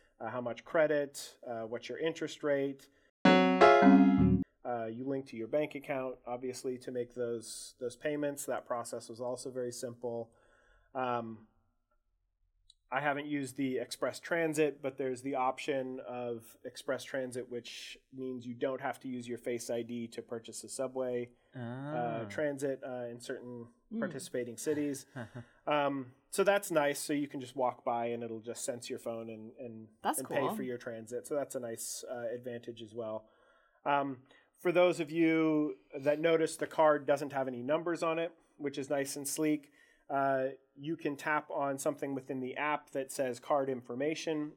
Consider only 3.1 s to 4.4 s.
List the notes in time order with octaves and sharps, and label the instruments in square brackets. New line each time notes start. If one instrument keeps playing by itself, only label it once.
[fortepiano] F#3 [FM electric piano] C4
[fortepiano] F4 G#4 E5 [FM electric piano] C#5
[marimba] G3 C4 C#4
[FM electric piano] D#2 A#2 F#3